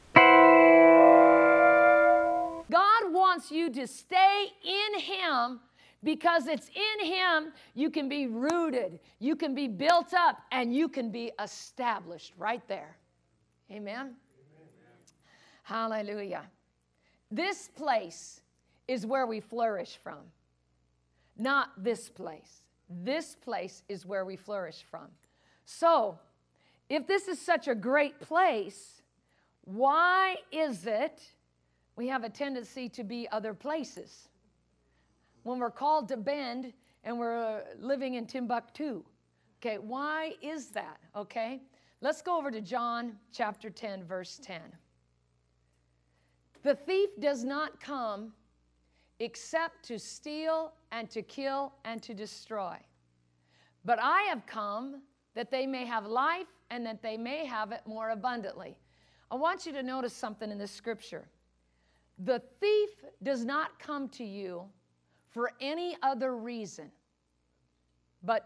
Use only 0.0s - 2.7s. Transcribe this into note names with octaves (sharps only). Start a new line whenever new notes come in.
E3 E4 C5 F#5
D5 F5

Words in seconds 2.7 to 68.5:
God wants you to stay in Him because it's in Him you can be rooted, you can be built up, and you can be established right there. Amen? Amen. Hallelujah. This place is where we flourish from, not this place. This place is where we flourish from. So, if this is such a great place, why is it we have a tendency to be other places? When we're called to Bend and we're uh, living in Timbuktu. Okay, why is that? Okay, let's go over to John chapter 10, verse 10. The thief does not come except to steal and to kill and to destroy. But I have come that they may have life and that they may have it more abundantly. I want you to notice something in this scripture. The thief does not come to you for any other reason but